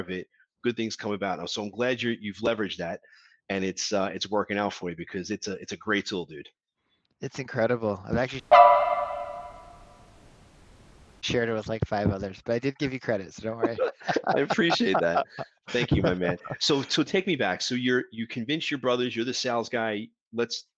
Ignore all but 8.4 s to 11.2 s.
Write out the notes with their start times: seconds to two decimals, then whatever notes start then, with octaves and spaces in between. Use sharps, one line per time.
8.52 D5 E5 F5 B5 D6 E6